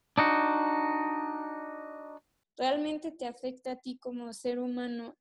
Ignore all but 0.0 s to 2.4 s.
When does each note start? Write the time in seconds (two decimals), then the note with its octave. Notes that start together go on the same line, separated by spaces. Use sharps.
0.18 D4 D#4 F#4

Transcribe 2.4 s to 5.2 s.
realmente te afecta a ti como ser humano